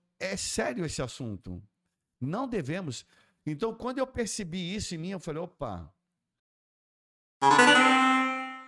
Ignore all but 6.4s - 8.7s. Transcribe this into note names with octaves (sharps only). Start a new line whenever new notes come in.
C#3
D3
B3
D4
C4